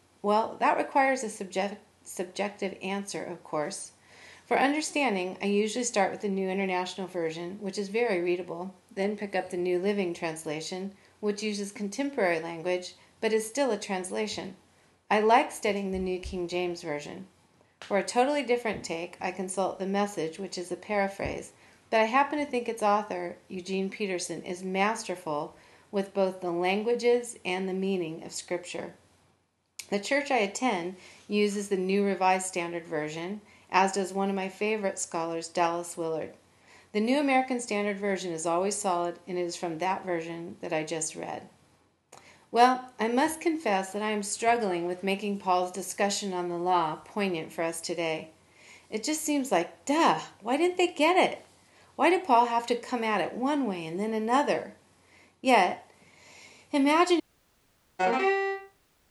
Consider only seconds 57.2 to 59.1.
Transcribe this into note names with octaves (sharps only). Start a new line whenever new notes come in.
F#3
A#3
C4
G4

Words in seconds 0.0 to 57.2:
Well, that requires a subject, subjective answer, of course. For understanding, I usually start with the New International Version, which is very readable, then pick up the New Living Translation, which uses contemporary language but is still a translation. I like studying the New King James Version. For a totally different take, I consult the Message, which is a paraphrase, but I happen to think its author, Eugene Peterson, is masterful with both the languages and the meaning of Scripture. The church I attend uses the New Revised Standard Version, as does one of my favorite scholars, Dallas Willard. The New American Standard Version is always solid, and it is from that version that I just read. Well, I must confess that I am struggling with making Paul's discussion on the law poignant for us today. It just seems like, duh, why didn't they get it? Why did Paul have to come at it one way and then another? Yet, imagine